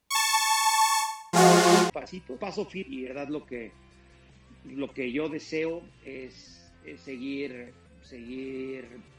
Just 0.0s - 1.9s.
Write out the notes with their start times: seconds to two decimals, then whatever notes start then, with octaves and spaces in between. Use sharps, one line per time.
0.10 A5 C#6
1.33 F3 G#3 F4 F#4